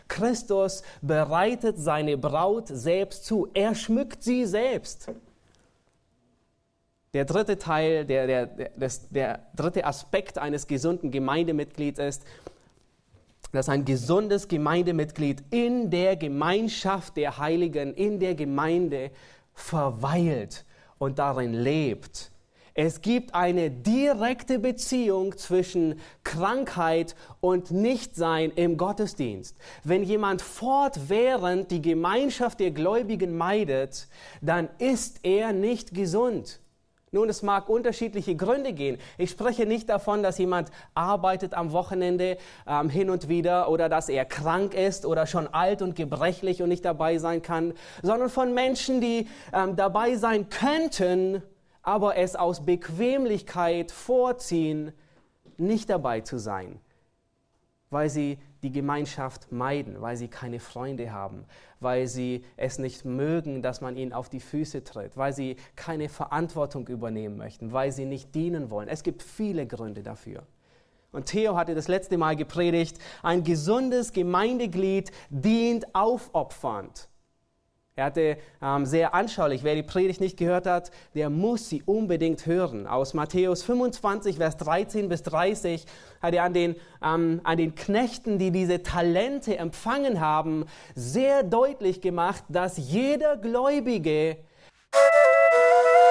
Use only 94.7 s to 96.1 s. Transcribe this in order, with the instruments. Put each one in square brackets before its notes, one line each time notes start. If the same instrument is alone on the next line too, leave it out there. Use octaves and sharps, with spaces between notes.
[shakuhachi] C#5 [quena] E5
[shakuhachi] D5
C5
C#5
B4
[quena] F5
E5
F5